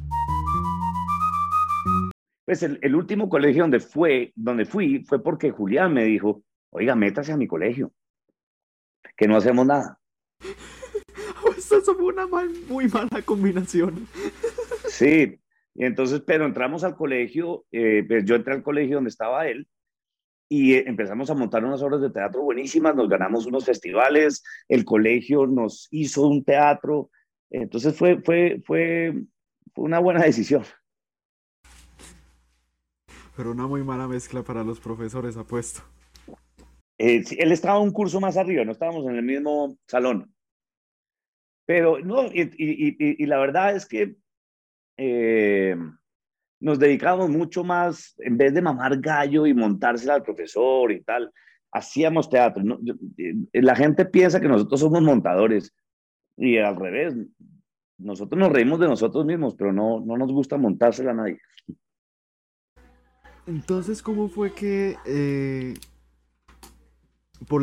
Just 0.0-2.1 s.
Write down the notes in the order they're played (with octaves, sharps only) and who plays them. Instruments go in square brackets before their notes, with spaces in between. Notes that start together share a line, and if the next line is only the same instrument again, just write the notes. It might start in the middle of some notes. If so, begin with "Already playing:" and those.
Already playing: [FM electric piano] D2 D3
[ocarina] A#5
[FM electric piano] D#2 D#3 [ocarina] B5
[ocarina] D6
[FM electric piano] F2 F3
[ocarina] B5
A#5
B5
D6
D#6
D6
D#6
D6
[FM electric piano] F#2 F#3 [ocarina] D#6